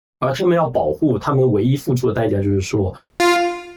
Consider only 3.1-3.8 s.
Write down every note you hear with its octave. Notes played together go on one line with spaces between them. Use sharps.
F4